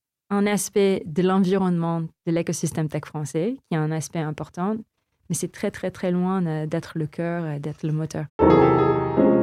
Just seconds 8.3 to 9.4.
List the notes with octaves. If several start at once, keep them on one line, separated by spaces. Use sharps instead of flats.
E2 C3 D#3 F#3 A4
G#4
G4 A4
G#4
C3 F3 G#3 C#4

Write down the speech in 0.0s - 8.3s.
un aspect de l'environnement de l'écosystème tech français, qui est un aspect important, mais c'est très très très loin euh, d'être le cœur, euh, d'être le moteur.